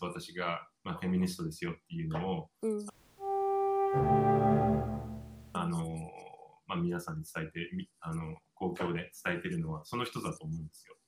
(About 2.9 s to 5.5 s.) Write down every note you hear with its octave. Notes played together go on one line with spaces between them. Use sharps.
G4
D2 A#2